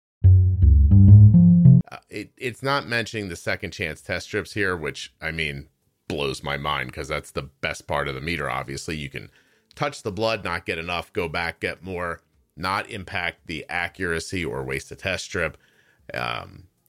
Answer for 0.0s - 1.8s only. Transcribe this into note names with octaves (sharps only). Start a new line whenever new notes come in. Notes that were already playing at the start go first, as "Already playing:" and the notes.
F#2
C#2
G2
G#2
F3
C3